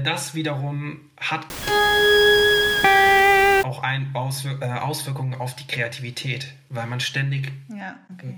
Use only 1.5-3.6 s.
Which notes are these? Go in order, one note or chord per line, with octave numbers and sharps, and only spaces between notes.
G#4 G#6
G4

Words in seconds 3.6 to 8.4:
auch ein Auswir äh, Auswirkungen auf die Kreativität, weil man ständig ja, okay.